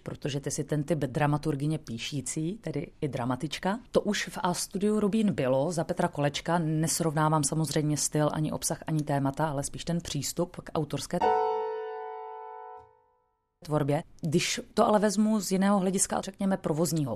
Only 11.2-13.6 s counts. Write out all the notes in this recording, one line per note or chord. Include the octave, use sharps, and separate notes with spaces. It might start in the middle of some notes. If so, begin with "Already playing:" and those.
A4 B4 F#5 A5 A#5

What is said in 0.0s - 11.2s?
protože ty si ten typ dramaturgině píšící, tedy i dramatička. To už v A studiu Rubín bylo za Petra Kolečka. Nesrovnávám samozřejmě styl, ani obsah, ani témata, ale spíš ten přístup k autorské